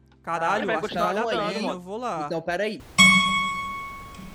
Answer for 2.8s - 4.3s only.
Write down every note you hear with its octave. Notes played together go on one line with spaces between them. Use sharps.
C#6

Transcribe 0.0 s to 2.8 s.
Caralho, ele vai eu acho que continuar vale a ajudando, pena, mano. eu vou lá. Então, peraí.